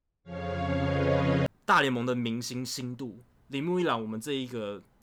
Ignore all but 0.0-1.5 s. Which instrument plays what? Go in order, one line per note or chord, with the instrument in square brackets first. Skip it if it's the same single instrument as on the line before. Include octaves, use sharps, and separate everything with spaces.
[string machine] F2 C#3 F3 C#5 F5
B4 D#5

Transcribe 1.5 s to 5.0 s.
大联盟的明星心度，铃木一朗，我们这一个